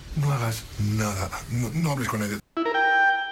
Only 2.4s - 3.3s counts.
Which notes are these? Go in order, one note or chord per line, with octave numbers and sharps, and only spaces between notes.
E4
A#4
G5